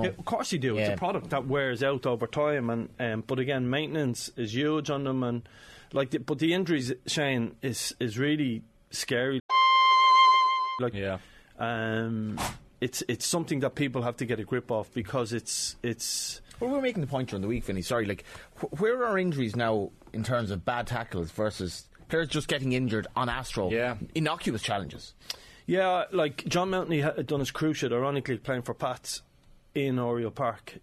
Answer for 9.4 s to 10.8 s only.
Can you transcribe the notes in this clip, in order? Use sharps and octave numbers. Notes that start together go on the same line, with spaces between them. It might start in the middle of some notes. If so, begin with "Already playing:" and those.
C6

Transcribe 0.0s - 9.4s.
yeah, of course you do. It's a product that wears out over time, and um, but again, maintenance is huge on them, and like, the, but the injuries, Shane, is is really scary.